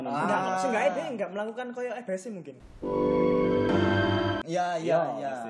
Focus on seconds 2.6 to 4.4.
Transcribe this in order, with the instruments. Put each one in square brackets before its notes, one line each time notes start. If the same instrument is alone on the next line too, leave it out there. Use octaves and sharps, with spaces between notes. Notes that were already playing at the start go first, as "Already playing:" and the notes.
[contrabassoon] G1 [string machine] F3 C#6 [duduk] B4
[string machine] G#2 E4 G6
[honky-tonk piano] G2 [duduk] F4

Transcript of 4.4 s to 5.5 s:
Iya iya iya.